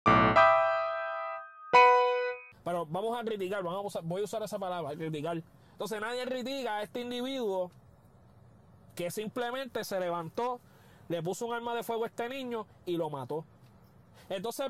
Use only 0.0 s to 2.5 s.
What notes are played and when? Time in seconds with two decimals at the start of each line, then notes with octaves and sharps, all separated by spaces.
0.06 B1 A2 D6
0.36 E5 G5 B5 D6 D#6 G6
1.73 B4 F#5 B5 C#7 D#7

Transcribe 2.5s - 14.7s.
Pero vamos a criticar, vamos a, voy a usar esa palabra, criticar. Entonces nadie critica a este individuo que simplemente se levantó, le puso un arma de fuego a este niño y lo mató. Entonces